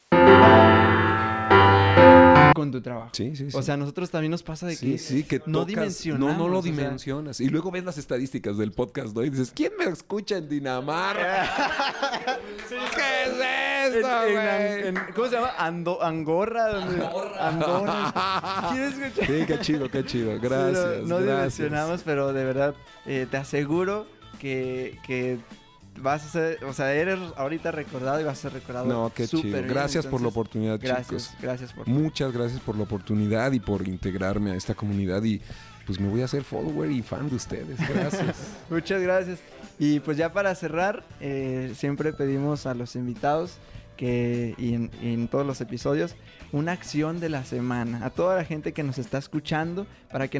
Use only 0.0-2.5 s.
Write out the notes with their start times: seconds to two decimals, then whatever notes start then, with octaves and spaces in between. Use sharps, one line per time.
0.12 F2 F3
0.27 G2 G3
0.42 A2 A3
1.51 G2 G3
1.97 F2 F3
2.35 D3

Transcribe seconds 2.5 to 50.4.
con tu trabajo. Sí, sí, sí. O sea, a nosotros también nos pasa de Sí, que, sí, que no tocas- dimensionamos. No, no lo o sea, dimensionas. Y luego ves las estadísticas del podcast, ¿no? Y dices, ¿quién me escucha en Dinamarca? ¿Qué es esto, en- güey? en- ¿Cómo se llama? Ando- Angorra. ¿Quieres escuchar? Sí, qué chido, qué chido. Sí, Gracias. no, no gracias. dimensionamos, pero de verdad eh, te aseguro que, que vas a ser, o sea, eres ahorita recordado y vas a ser recordado. No, qué chido. bien, Gracias por la oportunidad, Gracias, chicos. gracias por. Muchas gracias por la oportunidad y por integrarme a esta comunidad. Y pues me voy a hacer follower y fan de ustedes. Gracias. Muchas gracias. Y pues ya para cerrar, eh, siempre pedimos a los invitados que y en, y en todos los episodios una acción de la semana a toda la gente que nos está escuchando para que